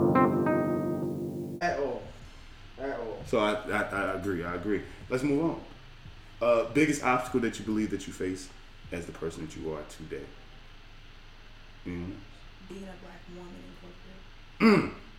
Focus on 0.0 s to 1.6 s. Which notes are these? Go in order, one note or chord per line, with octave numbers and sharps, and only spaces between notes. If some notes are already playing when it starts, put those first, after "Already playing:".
Already playing: G1 F2 C3 D#3 G3
C4
D#4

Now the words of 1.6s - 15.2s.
at all, at all. So I, I, I agree. I agree. Let's move on. Uh, biggest obstacle that you believe that you face as the person that you are today. Mm, Being a black woman in corporate.